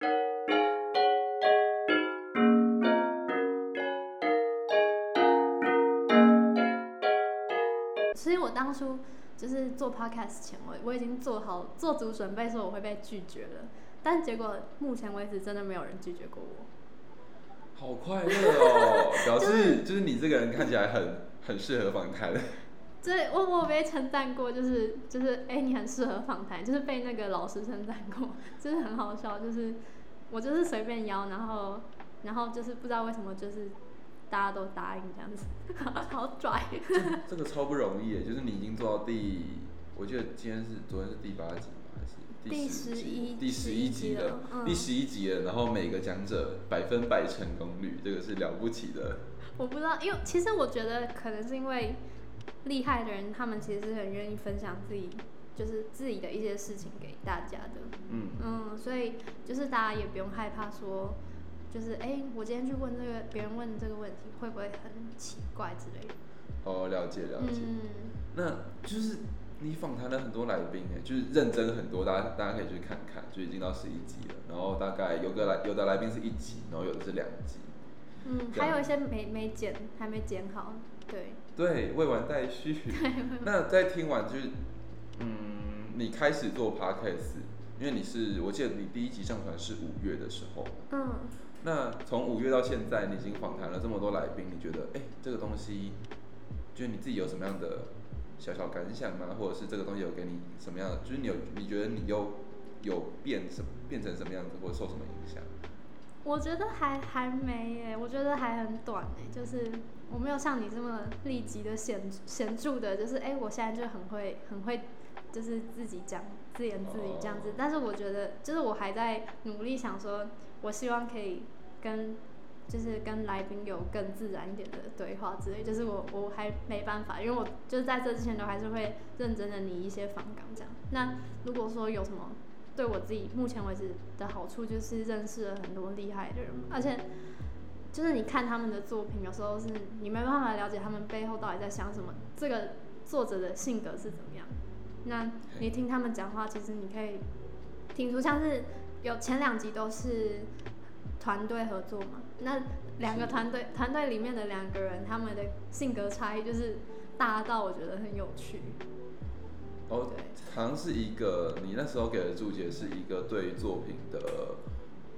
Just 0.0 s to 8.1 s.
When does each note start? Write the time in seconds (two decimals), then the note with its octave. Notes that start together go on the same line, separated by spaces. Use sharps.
0.01 D#4 A#4 C#5 F#5
0.48 D#4 G#4 C5 F5 G#5
0.94 G#4 C#5 F#5
1.42 G#4 D#5 F#5
1.88 D#4 F#4 C5
2.35 A#3 C#4 G#4
2.81 C4 F4 C5 D#5
3.29 C#4 F#4 A#4
3.75 F#4 C#5 G#5
4.22 D#4 A#4 F5
4.69 G#4 D#5 G#5
5.15 C#4 F4 A#4 F5 G#5
5.62 C#4 F4 A#4
6.09 A#3 C#4 G#4 D#5 G#5
6.56 F#4 C5 F5
7.02 G#4 C5 D#5 F#5
7.49 F#4 A#4 F5 G#5
7.97 G#4 D#5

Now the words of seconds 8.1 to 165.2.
其实我当初 就是做 podcast 前，我我已经做好做足准备说我会被拒绝了，但结果目前为止真的没有人拒绝过我。好快乐哦， 表示就是你这个人看起来很很适合访谈。对，我我有被称赞过，就是就是，哎、你很适合访谈，就是被那个老师称赞过， 就是很好笑，就是我就是随便邀，然后然后就是不知道为什么就是大家都答应这样子，好拽。这个超不容易耶，就是你已经做到第，我记得今天是昨天是第八集第十一？第十一集了，嗯第十一集了。然后每个讲者百分百成功率，这个是了不起的。我不知道，因为其实我觉得可能是因为厉害的人，他们其实是很愿意分享自己就是自己的一些事情给大家的。嗯，嗯，所以就是大家也不用害怕说，就是哎、诶我今天去问这个别人问这个问题，会不会很奇怪之类的？哦，了解了解。嗯，那就是你访谈了很多来宾哎，就是认真很多，大家大家可以去看看，就已经到十一集了。然后大概有个来有的来宾是一集，然后有的是两集。嗯，还有一些没没剪，还没剪好，对，对，未完待续。那在听完就是，嗯，你开始做 podcast，因为你是我记得你第一集上传是五月的时候，嗯，那从五月到现在，你已经访谈了这么多来宾，你觉得哎、这个东西，就是你自己有什么样的小小感想吗？或者是这个东西有给你什么样的，就是你有你觉得你又有变什么变成什么样子，或者受什么影响？我觉得还还没耶，我觉得还很短哎，就是我没有像你这么立即的显显著的，就是哎，我现在就很会很会，就是自己讲自言自语这样子。但是我觉得，就是我还在努力想说，我希望可以跟就是跟来宾有更自然一点的对话之类。就是我我还没办法，因为我就是在这之前都还是会认真的拟一些访纲这样。那如果说有什么。对我自己目前为止的好处就是认识了很多厉害的人，而且就是你看他们的作品，有时候是你没办法了解他们背后到底在想什么，这个作者的性格是怎么样。那你听他们讲话，其实你可以听出像是有前两集都是团队合作嘛，那两个团队团队里面的两个人，他们的性格差异就是大到我觉得很有趣。哦，好像是一个你那时候给的注解是一个对作品的